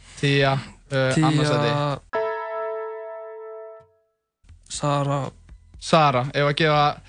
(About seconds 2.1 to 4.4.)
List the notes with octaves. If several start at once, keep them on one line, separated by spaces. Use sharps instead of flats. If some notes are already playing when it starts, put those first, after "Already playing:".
A4 E5 A#5 B5 E6 G#6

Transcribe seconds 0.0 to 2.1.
Tía, uh, Tía, annarsæti.